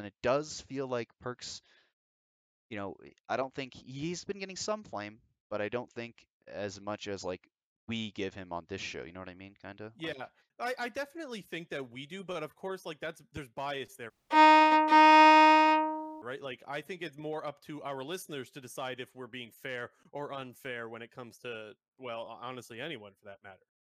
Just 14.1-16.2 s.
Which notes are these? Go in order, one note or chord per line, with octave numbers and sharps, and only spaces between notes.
D#4
D#4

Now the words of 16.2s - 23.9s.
right? Like I think it's more up to our listeners to decide if we're being fair or unfair when it comes to, well, honestly, anyone for that matter.